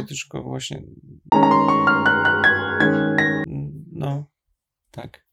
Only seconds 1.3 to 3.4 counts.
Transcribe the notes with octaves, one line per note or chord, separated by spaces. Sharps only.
D#3 G#3 C#4 A#5
A#5
C6
C#6
F6
F#6
F#6
G#6
D#3 G#3 C#4 G#6
A#6